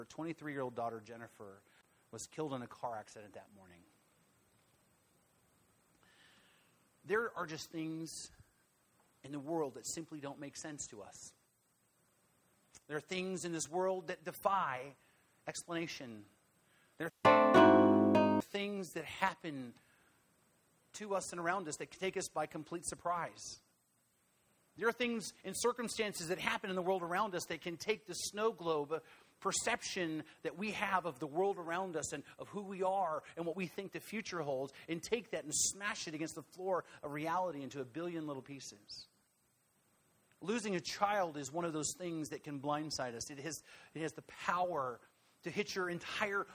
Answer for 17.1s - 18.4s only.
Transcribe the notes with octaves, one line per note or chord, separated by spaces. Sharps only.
A3 C4 D4 A4
G#2 E4 F#4
D#4